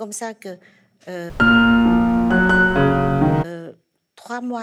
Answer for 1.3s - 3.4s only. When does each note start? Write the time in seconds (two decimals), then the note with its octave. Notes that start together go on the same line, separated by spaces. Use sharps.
1.40 A#2 F6
1.86 F3
2.30 F#3 F#6
2.49 F#6
2.76 C#3
3.21 D#3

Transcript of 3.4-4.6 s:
Trois mois